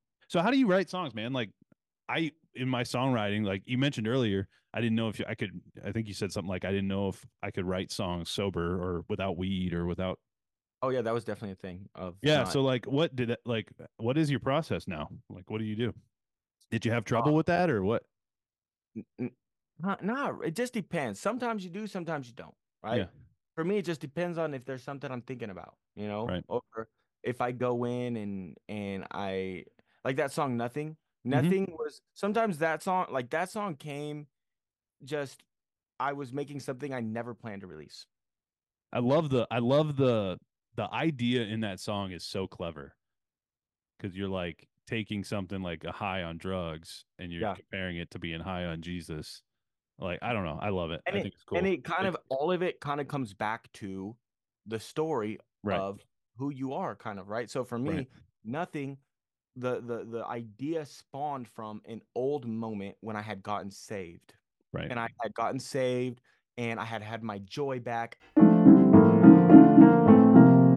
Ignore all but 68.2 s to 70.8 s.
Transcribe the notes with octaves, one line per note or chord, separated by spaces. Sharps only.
F3 A3 D4
D3 G3 C4 E4
A2 F3 A#3
D3 F3 A#3
D3 A3 D4 F4
D3 F3 A#3
A2 E3 A3 C4
C3 F3 A#3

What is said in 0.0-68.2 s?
So how do you write songs, man? Like I in my songwriting, like you mentioned earlier, I didn't know if you, I could. I think you said something like I didn't know if I could write songs sober or without weed or without. Oh yeah, that was definitely a thing. Of yeah, not... so like, what did it like? What is your process now? Like, what do you do? Did you have trouble uh, with that or what? Not, not. It just depends. Sometimes you do, sometimes you don't. Right. Yeah. For me, it just depends on if there's something I'm thinking about. You know, right. or if I go in and and I like that song, nothing Mm-hmm. Nothing mm-hmm. was sometimes that song like that song came just I was making something I never planned to release. I love the I love the the idea in that song is so clever. Cuz you're like taking something like a high on drugs and you're yeah. comparing it to being high on Jesus. Like I don't know, I love it. And I it, think it's cool. And it kind of all of it kind of comes back to the story right. of who you are kind of, right? So for me, right. nothing the the the idea spawned from an old moment when I had gotten saved. Right. And I had gotten saved and I had had my joy back.